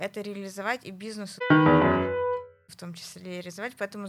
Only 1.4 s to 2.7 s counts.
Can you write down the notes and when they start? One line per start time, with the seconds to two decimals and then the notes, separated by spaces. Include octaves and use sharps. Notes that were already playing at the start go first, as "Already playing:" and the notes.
Already playing: B4
1.50 D#3
1.66 E2
1.82 F#2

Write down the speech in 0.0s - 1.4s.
это реализовать и бизнесу